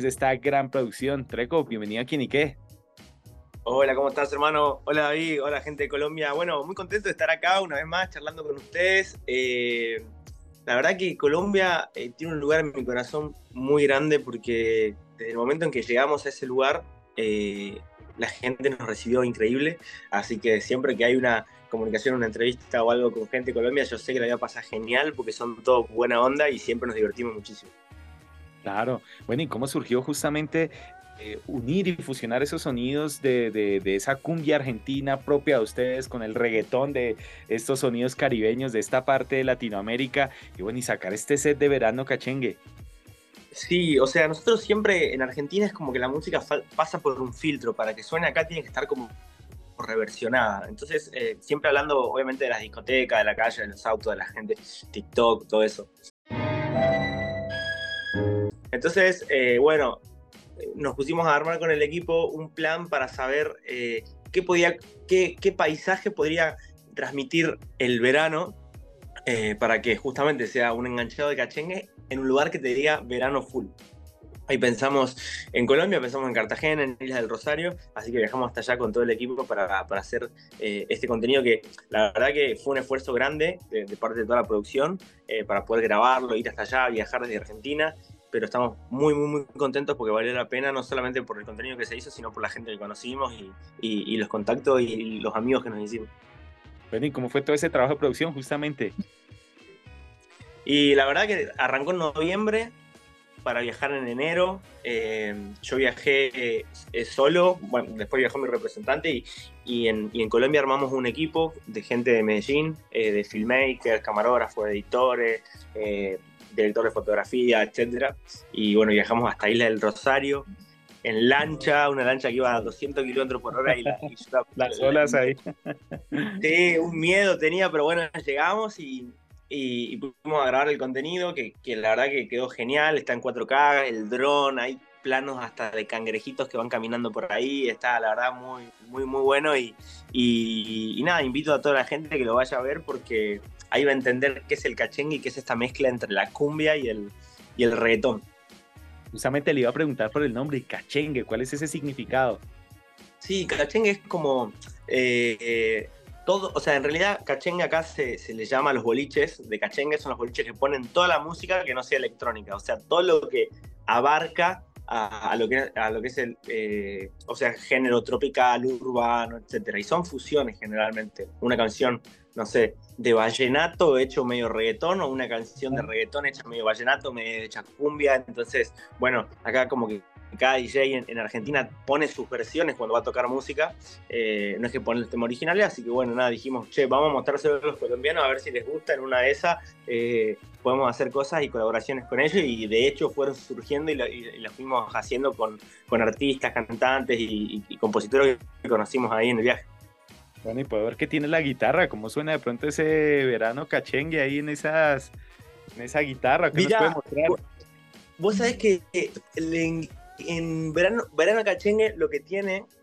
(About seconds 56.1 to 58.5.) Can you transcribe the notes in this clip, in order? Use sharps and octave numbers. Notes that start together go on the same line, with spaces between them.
G#1 B2 D3 D#4
C#2 G2 C5 E5 G5 B6
G#6
G#2 D4 G#4